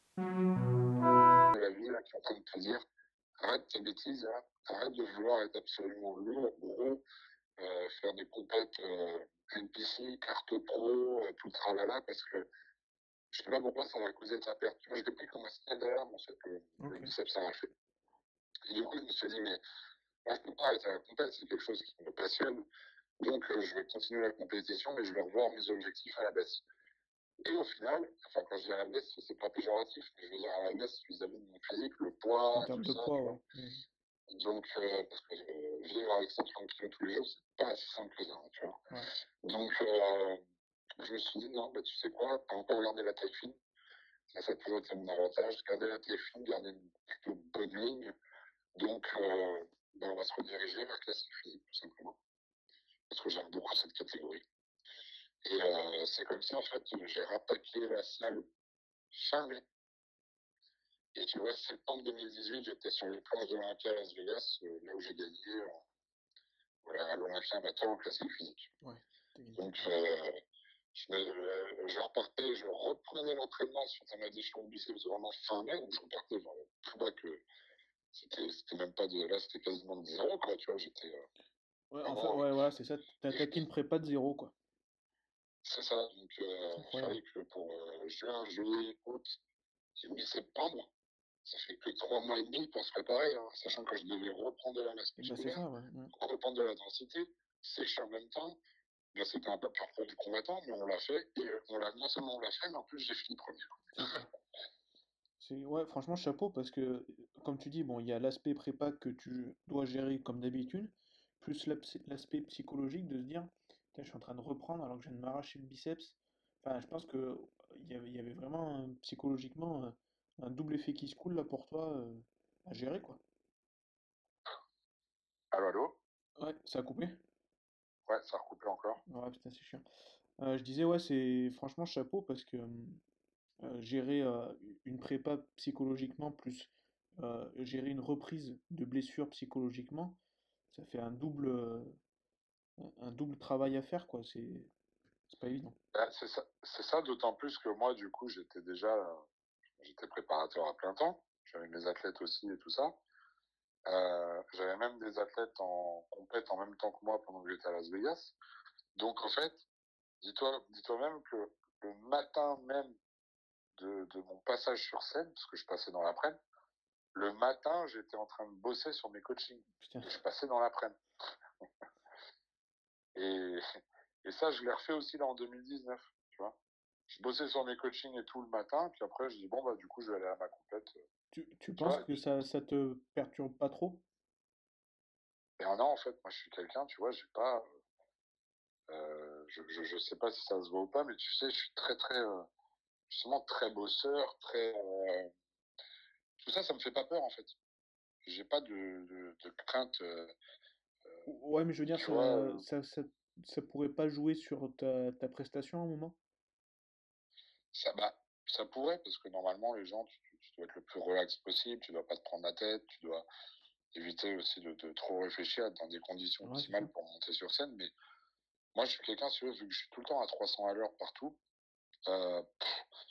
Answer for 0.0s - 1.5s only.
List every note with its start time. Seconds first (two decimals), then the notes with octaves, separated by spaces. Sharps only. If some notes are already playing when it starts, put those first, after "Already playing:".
0.17 F#3
0.56 B2
0.99 E4 B4